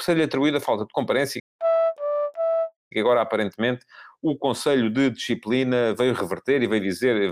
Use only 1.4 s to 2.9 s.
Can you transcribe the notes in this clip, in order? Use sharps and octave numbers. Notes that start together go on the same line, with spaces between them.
E5
D5
E5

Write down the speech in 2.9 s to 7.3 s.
que agora aparentemente o Conselho de Disciplina veio reverter e veio dizer,